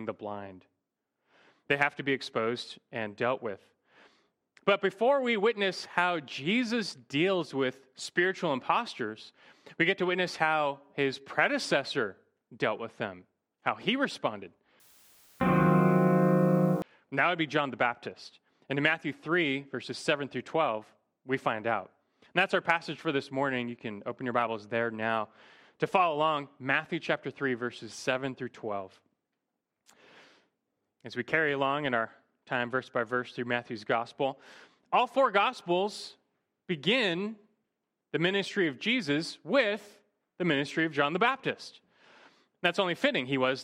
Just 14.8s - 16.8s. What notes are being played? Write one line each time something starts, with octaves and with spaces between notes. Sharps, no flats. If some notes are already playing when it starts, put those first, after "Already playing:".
D#3 F3 F#3 C4